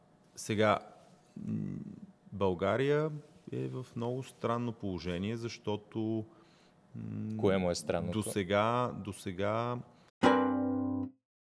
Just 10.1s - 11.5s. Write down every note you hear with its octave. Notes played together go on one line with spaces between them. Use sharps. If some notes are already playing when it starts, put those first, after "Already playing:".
G2 C4 A#4 B4 D5 G#5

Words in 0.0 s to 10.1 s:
сега, България е в много странно положение, защото Кое му е странното? До сега, до сега